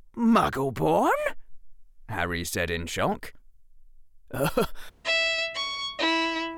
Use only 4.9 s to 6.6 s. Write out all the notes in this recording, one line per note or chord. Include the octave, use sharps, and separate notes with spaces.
E5
C#6
E4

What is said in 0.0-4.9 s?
Muggle-born? Harry said in shock. Uh,